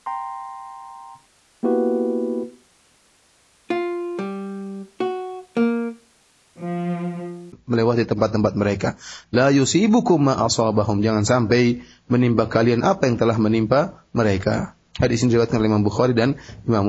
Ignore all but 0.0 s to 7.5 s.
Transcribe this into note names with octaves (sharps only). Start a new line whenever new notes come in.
G5 A#5 C6
A#3 B3 E4 F#4 G4 B4
F4
G3
F#4
A#3
F3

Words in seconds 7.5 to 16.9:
melewati tempat-tempat mereka. La yusibukum ma asabahum. Jangan sampai menimpa kalian apa yang telah menimpa mereka. Hadis ini diriwayatkan oleh Imam Bukhari dan Imam